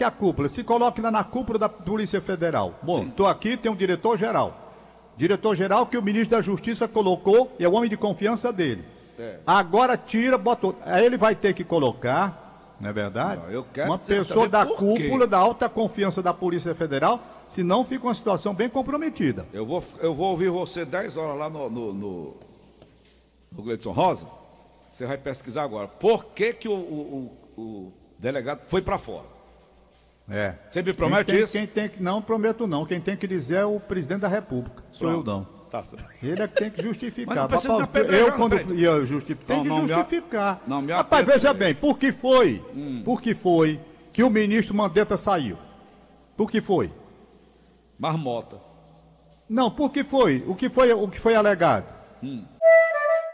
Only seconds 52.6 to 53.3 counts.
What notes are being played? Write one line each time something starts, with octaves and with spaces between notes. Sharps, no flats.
E5
D5
E5